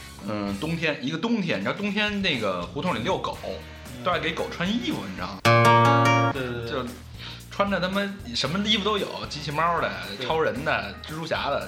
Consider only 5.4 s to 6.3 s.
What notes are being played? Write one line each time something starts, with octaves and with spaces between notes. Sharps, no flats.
A#2
A#3
C#4
A#4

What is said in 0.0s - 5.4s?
嗯，冬天一个冬天，你知道冬天那个胡同里遛狗，都爱给狗穿衣服，你知道吗？